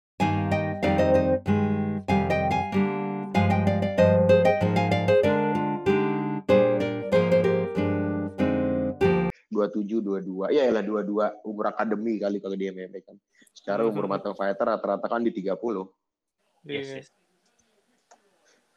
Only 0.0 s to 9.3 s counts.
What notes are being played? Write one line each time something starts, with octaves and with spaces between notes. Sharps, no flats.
G2 D#3 A#3 D#4 F5 G#5
D#5 G5
F2 D#3 G3 C4 D#4 D5 F5
C5 D#5
C5 D#5
G2 D#3 G#3
F2 C3 D#3 G3 F5 G#5
D#5 G5
F5 G#5
D3 G3 A#3
G2 F3 G#3 F5 G#5
D#5 G5
D5 F5
D5 F5
G2 F3 G#3 C5 D#5
G#4 C5
D#5 G5
G#2 F3 A#3 D#4
F5 G#5
D5 F5
G#4 C5
D3 G#3 D4 A#4 D5
F4
D3 G#3 D#4 G4
A#2 G3 A#3 D4 G#4 C5
A#4 D5
G#2 F3 A#3 G#4 C5
C5
G4 A#4
G2 F3 G#3 D4
F2 D3 G#3 C4 D#4
D2 D3 F3 A#3 G4